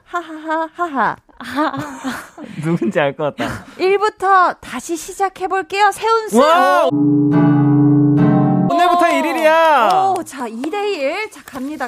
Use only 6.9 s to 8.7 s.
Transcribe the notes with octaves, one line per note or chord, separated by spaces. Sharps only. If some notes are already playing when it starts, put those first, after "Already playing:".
Already playing: C#3 E3 A3 D4
C#3 E3 A3 D4 F#4
D#3 F#3 A3 C4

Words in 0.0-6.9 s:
하하하, 하하. 누군지 알것 같다. 1부터 다시 시작해볼게요. 세훈 씨. 와, 오.